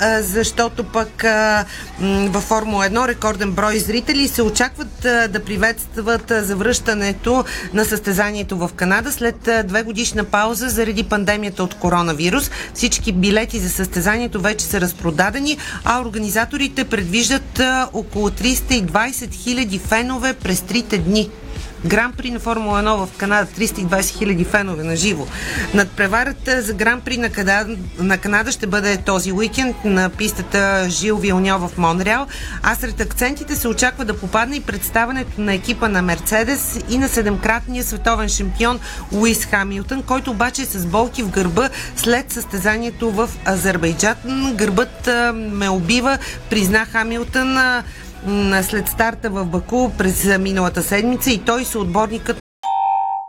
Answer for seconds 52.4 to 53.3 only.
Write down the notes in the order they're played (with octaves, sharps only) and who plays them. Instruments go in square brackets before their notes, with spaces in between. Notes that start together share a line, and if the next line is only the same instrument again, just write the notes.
[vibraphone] G5 A5 A#5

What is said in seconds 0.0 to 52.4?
а, защото пък а, във Формула 1 рекорден брой зрители се очакват а, да приветстват завръщането на състезанието в Канада след две годишна пауза заради пандемията от коронавирус. Всички билети за състезанието вече са разпродадени, а организаторите предвиждат около 320 хиляди фенове през трите дни. Гран при на Формула 1 в Канада, 320 хиляди фенове на живо. Надпреварата за Гран при на Канада, на Канада ще бъде този уикенд на пистата Жил Вилньо в Монреал, а сред акцентите се очаква да попадне и представането на екипа на Мерцедес и на седемкратния световен шампион Луис Хамилтън, който обаче е с болки в гърба след състезанието в Азербайджан. Гърбът ме убива, призна Хамилтън. След старта в Баку през миналата седмица и той и съотборникът